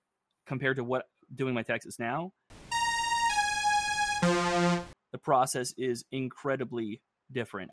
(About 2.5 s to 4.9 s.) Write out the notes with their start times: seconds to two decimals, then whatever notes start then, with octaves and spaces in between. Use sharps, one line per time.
2.71 A#5
3.29 G#5
4.22 F3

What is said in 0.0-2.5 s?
compared to what doing my taxes now,